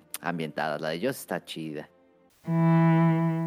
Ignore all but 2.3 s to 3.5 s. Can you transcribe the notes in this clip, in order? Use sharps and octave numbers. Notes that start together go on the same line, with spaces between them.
E3